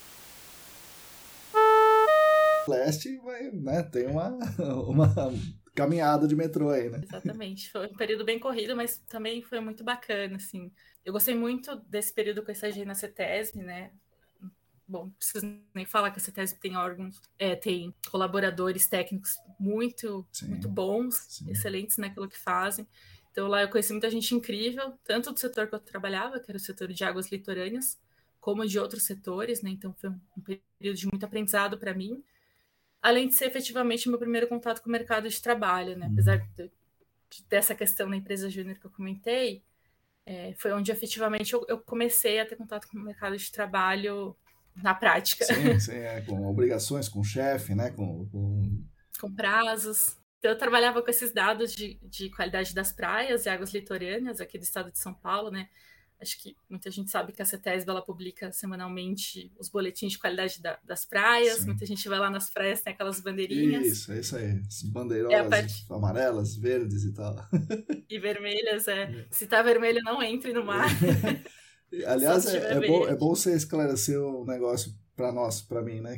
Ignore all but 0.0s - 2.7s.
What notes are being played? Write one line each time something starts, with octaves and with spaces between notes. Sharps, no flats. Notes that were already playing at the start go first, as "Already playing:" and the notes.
A4
D#5